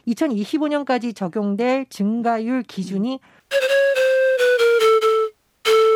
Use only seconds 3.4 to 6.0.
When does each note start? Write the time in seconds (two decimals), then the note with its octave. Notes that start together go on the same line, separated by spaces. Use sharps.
3.52 C#5
3.61 C5
3.69 C#5
3.95 C5
4.38 B4
4.59 A#4
4.80 A4
5.01 A4
5.66 A4